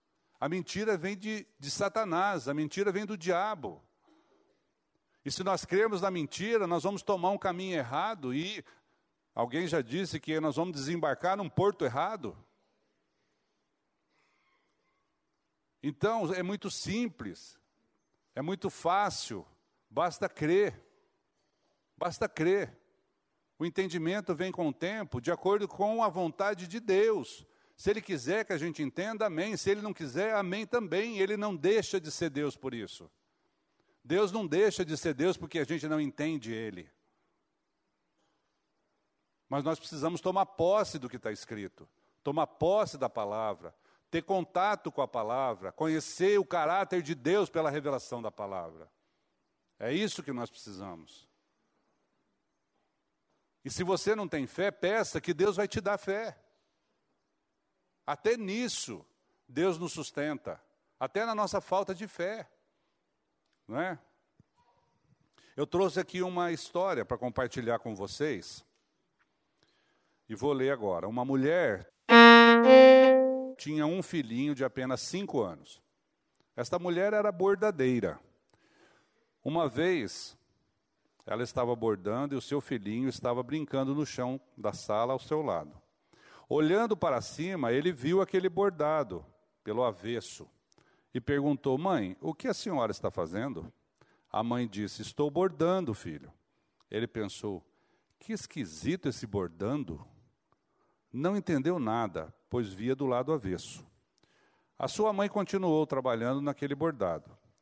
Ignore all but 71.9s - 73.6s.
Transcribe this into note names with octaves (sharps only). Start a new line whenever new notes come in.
A#3
C4